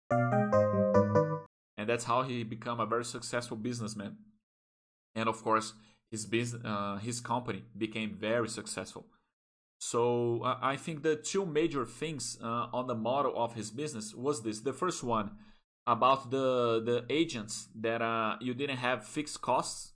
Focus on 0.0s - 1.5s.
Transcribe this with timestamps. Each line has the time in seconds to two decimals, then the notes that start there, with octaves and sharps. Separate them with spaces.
0.11 B2 D5 F5
0.32 G#3 D#5 G5
0.53 G#2 C5 D#5
0.73 G3
0.94 G#2 B4 D5
1.15 D#3 B4 D5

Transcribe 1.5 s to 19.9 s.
and that's how he become a very successful businessman. And of course, his business, uh, his company became very successful. So uh, I think the two major things uh, on the model of his business was this: the first one about the the agents that uh, you didn't have fixed costs